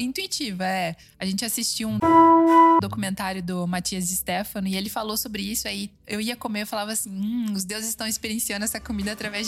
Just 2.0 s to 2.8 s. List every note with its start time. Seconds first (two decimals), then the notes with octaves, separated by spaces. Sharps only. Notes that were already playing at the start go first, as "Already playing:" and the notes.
2.02 E4 B5
2.49 B5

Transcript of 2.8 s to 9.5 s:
documentário do Matias Stefano e ele falou sobre isso. Aí eu ia comer, eu falava assim: hum, os deuses estão experienciando essa comida através